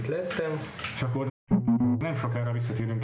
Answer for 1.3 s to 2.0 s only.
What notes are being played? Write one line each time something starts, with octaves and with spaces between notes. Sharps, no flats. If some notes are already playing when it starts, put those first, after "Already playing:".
B2 F#3 G#3
A#3
A2 B3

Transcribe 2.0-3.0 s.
nem sokára visszatérünk